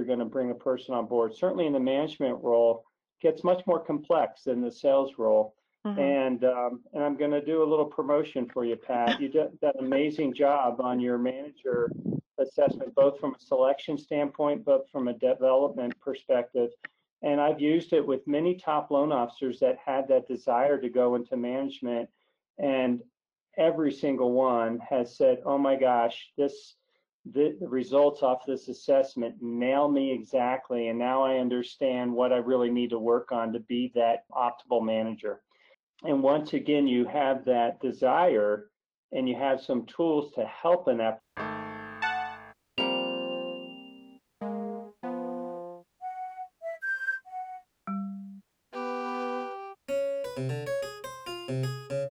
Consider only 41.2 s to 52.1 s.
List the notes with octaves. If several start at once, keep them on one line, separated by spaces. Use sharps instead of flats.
G#1 A3
F#5 A5
F3 G3 A#3 C4 F#5 F7
G#3 A#3
F3 B3
F#5
E5
G6
F#5
G3
B3 G4 B4
C#4
B4
C3
D3
C#5
G#4
C5
F4
C3
G#4
C#3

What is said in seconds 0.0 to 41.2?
going to bring a person on board. Certainly in the management role, gets much more complex than the sales role. Mm-hmm. And um, and I'm going to do a little promotion for you, Pat. You did that amazing job on your manager assessment, both from a selection standpoint, but from a development perspective. And I've used it with many top loan officers that had that desire to go into management. And every single one has said, oh my gosh, this the, the results off this assessment nail me exactly, and now I understand what I really need to work on to be that optimal manager. And once again, you have that desire and you have some tools to help in that